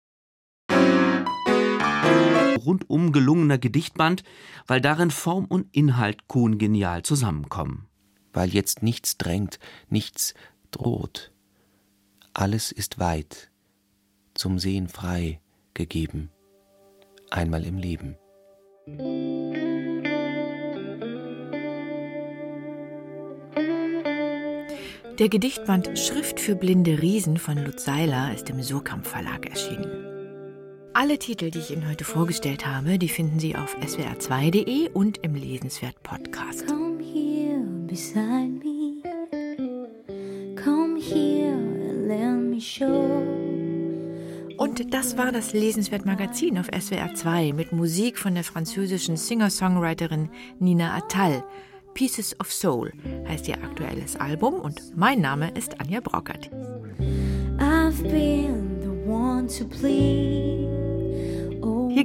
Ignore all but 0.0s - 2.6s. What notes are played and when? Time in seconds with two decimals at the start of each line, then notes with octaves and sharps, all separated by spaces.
0.69 G#2 F#3 C4 C#4 E4
1.26 B5
1.46 G#3 B3 F#4
1.80 D2 D6
2.03 D#3 F3 A#3 C4 E4
2.34 C#4 C5 E5 C#6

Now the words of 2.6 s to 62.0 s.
rundum gelungener Gedichtband, weil darin Form und Inhalt kongenial zusammenkommen. Weil jetzt nichts drängt, nichts droht. Alles ist weit, zum Sehen frei gegeben, einmal im Leben. Der Gedichtband Schrift für blinde Riesen von Lutz Seiler ist im Surkamp Verlag erschienen. Alle Titel, die ich Ihnen heute vorgestellt habe, die finden Sie auf swr2.de und im Lesenswert Podcast. Come here beside me. Come here and let me show. Und das war das Lesenswert Magazin auf SWR 2 mit Musik von der französischen Singer-Songwriterin Nina Attal. Pieces of Soul heißt ihr aktuelles Album und mein Name ist Anja Brockert. Hier